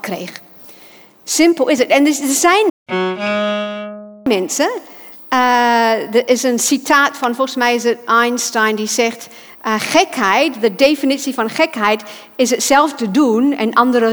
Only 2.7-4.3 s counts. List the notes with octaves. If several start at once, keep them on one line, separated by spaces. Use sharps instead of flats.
F#3
G#3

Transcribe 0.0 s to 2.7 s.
kreeg. Simpel is het. En er zijn